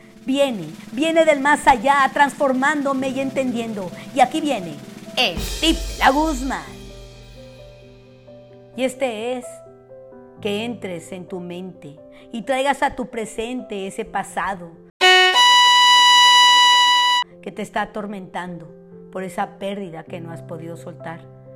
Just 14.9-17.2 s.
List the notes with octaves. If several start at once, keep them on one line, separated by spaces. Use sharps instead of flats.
F#4
B5